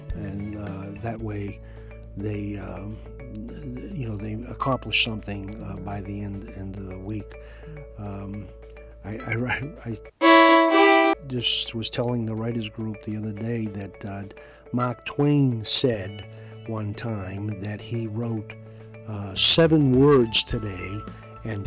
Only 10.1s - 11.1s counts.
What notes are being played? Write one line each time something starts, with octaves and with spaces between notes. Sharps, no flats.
E4 C#5
E4 G4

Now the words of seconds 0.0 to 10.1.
and uh, that way they um, you know they accomplish something uh, by the end end of the week. Um, I, I, I